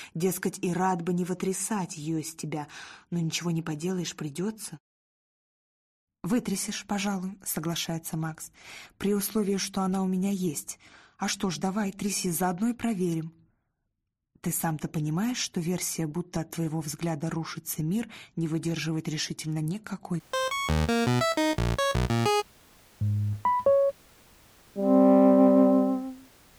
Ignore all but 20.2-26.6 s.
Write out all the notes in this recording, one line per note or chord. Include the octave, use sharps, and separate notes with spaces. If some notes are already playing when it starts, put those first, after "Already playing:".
C5
C#6
D#2
A#3
B2
E5
D#4
A#1
C#5
B1
A#2
G#4
G#2
B5
C#5
G3 C4